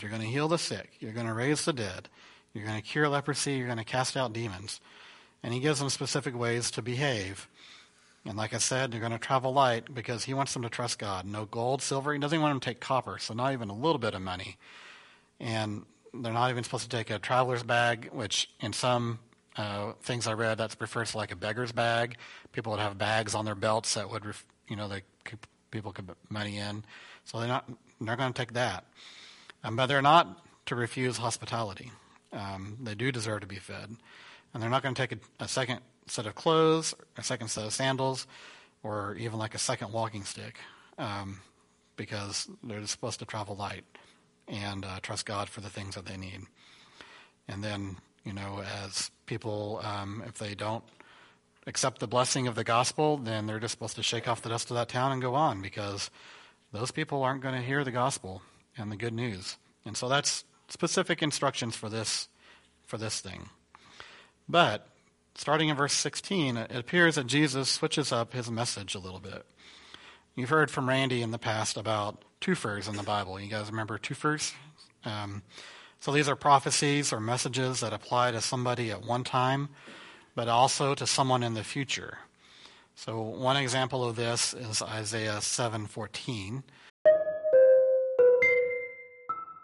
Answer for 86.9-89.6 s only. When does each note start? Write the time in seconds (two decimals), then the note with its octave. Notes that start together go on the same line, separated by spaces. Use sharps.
87.06 D#5
87.53 C5
88.19 B4
88.42 C7
89.29 E6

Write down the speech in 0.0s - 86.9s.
You're going to heal the sick. You're going to raise the dead. You're going to cure leprosy. You're going to cast out demons. And he gives them specific ways to behave. And like I said, they're going to travel light because he wants them to trust God. No gold, silver. He doesn't want them to take copper, so not even a little bit of money. And they're not even supposed to take a traveler's bag, which in some uh, things I read, that's referred to like a beggar's bag. People would have bags on their belts that would, you know, they people could put money in. So they're not they're going to take that. Um, but they're not to refuse hospitality. Um, they do deserve to be fed. And they're not going to take a, a second set of clothes, a second set of sandals, or even like a second walking stick um, because they're supposed to travel light and uh, trust God for the things that they need. And then, you know, as people, um, if they don't accept the blessing of the gospel, then they're just supposed to shake off the dust of that town and go on because those people aren't going to hear the gospel and the good news. And so that's specific instructions for this for this thing. But starting in verse 16, it appears that Jesus switches up his message a little bit. You've heard from Randy in the past about twofers in the Bible. You guys remember twofers? Um, so these are prophecies or messages that apply to somebody at one time, but also to someone in the future. So one example of this is Isaiah 7:14,